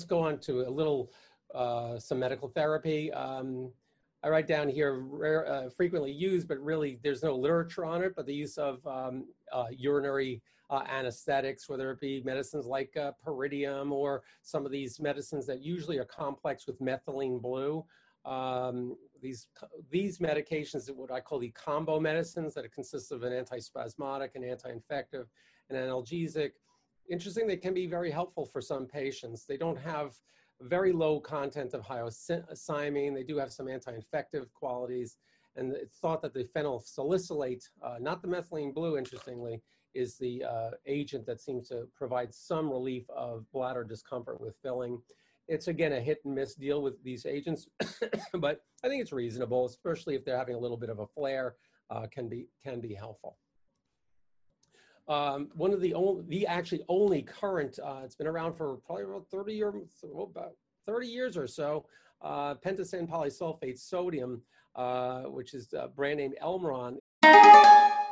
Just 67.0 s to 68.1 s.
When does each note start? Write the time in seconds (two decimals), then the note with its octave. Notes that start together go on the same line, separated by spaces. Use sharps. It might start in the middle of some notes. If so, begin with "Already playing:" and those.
67.23 D#4
67.33 G#4
67.43 G#4
67.54 D5
67.64 G#5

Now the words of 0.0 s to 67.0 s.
go on to a little, uh, some medical therapy. Um, I write down here rare, uh, frequently used, but really there's no literature on it, but the use of um, uh, urinary uh, anesthetics, whether it be medicines like uh, pyridium or some of these medicines that usually are complex with methylene blue. Um, these, these medications, what I call the combo medicines that consist of an antispasmodic, an anti-infective, an analgesic. Interesting, they can be very helpful for some patients. They don't have very low content of hyoscyamine. They do have some anti-infective qualities. And it's thought that the phenyl salicylate, uh, not the methylene blue, interestingly, is the uh, agent that seems to provide some relief of bladder discomfort with filling. It's again a hit and miss deal with these agents, but I think it's reasonable, especially if they're having a little bit of a flare, uh, can be can be helpful. Um, one of the only, the actually only current, uh, it's been around for probably about 30 or about 30 years or so, uh, pentosan polysulfate sodium, uh, which is uh, brand name Elmiron,